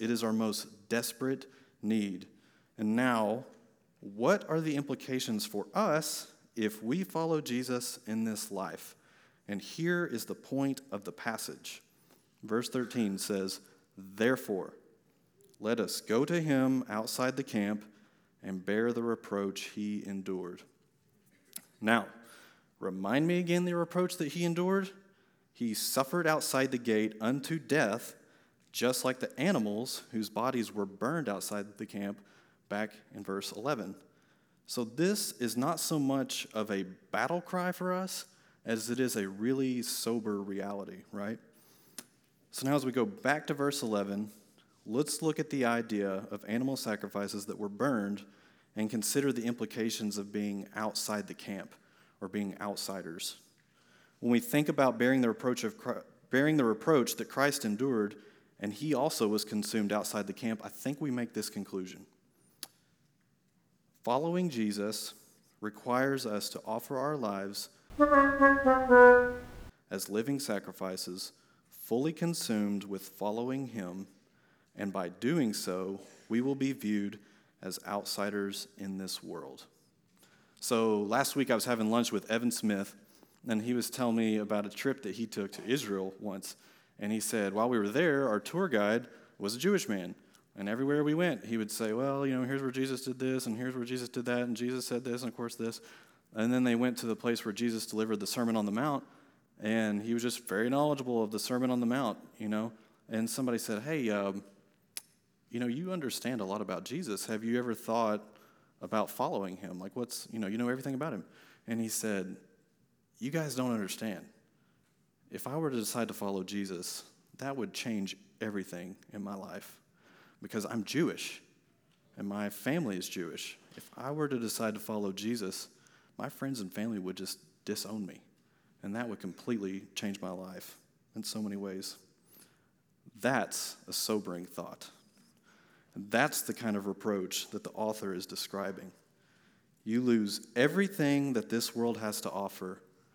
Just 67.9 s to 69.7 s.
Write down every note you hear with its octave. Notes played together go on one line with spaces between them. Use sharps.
D4
D4
C#4
C#4
C4
B3